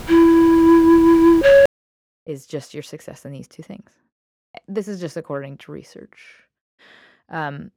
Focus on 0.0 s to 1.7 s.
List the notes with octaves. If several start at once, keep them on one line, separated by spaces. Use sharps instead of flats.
E4
C#5